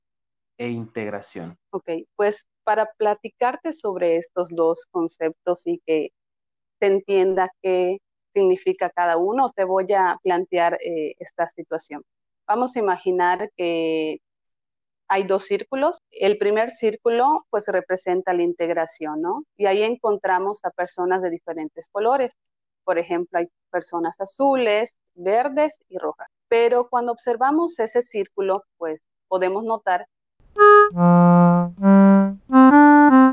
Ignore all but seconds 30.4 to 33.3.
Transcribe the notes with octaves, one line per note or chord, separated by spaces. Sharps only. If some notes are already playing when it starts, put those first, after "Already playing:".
G#4
F3
G3
C4
D4
C4